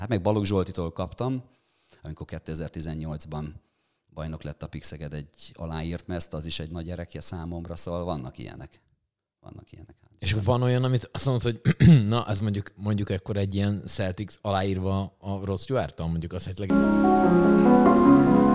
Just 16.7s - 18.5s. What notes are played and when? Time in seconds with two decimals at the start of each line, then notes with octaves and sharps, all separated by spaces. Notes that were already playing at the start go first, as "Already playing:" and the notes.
Already playing: F3 G#3 C#4
16.83 D#4
17.04 F#4
17.23 F3
17.44 G#3
17.65 B3
17.86 F4
18.05 C#3
18.26 G#3 B3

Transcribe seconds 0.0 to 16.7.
Hát meg Balogh Zsoltitól kaptam, amikor 2018-ban bajnok lett a Pixeged egy aláírt meszt, az is egy nagy erekje számomra, szóval vannak ilyenek. Vannak ilyenek. És van olyan, amit azt mondod, hogy na, ez mondjuk, mondjuk akkor egy ilyen Celtics aláírva a Ross stewart mondjuk az esetleg